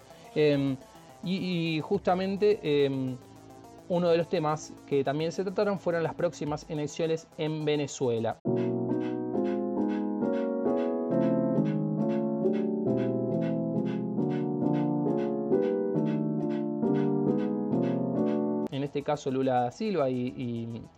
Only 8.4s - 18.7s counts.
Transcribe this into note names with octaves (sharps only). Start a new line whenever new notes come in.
B2 F#3 A#3 C#4 E4
B3 D#4 F#4
G#3 C4 F4
G#3 B3 D#4
A#3 C#4 F#4 A#4
B3 E4 G#4 C#5
C#3 F3 A3 C4 E4
D#3 G#3 C#4
A3 C#4 F4
F#3 A3 D4 G4
B2 G#3 C4 E4 G4
E3 A3 C4 E4
C3 F3 G#3
D3 F#3 A#3
D3 F3 A#3 D4
A3 C#4 F4 G#4
G3 A#3 D#4 G4 B4
D#3 F#3 A3 D4
A3 D4 F4
D3 G3 A#3
G#3 B3 D#4 G#4 B4
C3 F3 A#3 C#4 F4
A3 D4 F#4 B4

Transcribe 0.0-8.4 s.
Em, y, justamente em, uno de los temas que también se trataron fueron las próximas elecciones en Venezuela.